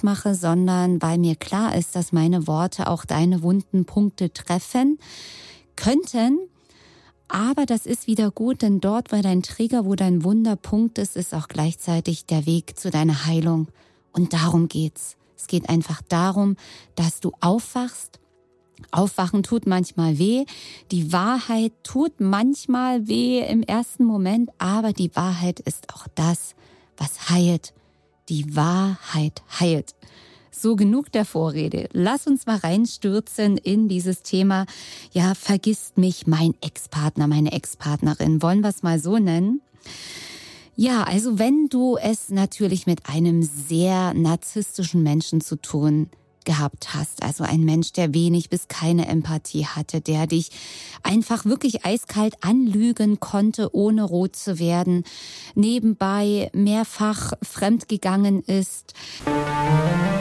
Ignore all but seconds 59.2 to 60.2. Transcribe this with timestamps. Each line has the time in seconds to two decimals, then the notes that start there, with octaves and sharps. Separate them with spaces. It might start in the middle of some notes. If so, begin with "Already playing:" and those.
59.27 D3
59.47 D3
59.67 D#3
59.86 F3
60.05 G3